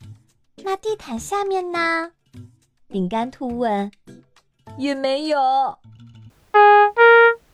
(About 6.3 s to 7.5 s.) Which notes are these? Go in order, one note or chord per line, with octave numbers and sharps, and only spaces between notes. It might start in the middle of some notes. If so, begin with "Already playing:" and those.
G#4
A#4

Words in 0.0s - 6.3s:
那地毯下面呢？饼干兔问。也没有。